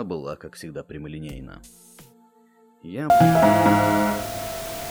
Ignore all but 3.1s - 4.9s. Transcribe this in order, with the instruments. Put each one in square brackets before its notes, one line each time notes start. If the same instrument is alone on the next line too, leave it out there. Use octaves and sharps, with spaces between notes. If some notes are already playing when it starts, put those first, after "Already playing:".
Already playing: [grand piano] F5
[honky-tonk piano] E3
[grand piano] E5
[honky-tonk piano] G#2
G#2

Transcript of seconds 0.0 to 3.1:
была, как всегда, прямолинейна. Я